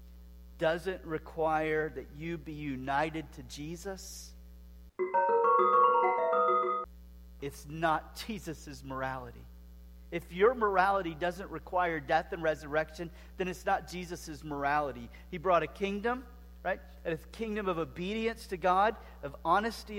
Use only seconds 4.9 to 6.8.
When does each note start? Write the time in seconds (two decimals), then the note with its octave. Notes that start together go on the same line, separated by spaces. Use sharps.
4.99 F#4
5.14 C#5 A#5
5.29 A#4
5.44 B4 C#6
5.58 F#4 D#6
5.73 B4 C#6
5.83 B4 B5
5.94 A#5
6.03 F#4 F#5
6.17 B4 E5
6.32 B4 D#6
6.48 F#4 D#6
6.62 F#4 D#6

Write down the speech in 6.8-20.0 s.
it's not Jesus' morality. If your morality doesn't require death and resurrection, then it's not Jesus' morality. He brought a kingdom, right? A kingdom of obedience to God, of honesty